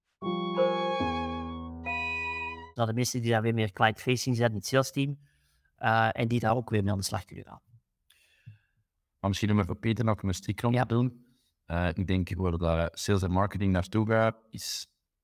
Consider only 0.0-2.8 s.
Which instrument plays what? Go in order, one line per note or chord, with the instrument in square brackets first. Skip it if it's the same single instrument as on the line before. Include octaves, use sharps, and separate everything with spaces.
[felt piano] F3 G3 [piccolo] C#6
[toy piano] A#4 C5 B5 [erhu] G#5
[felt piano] E2
[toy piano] F5 [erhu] B5 [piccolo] D#7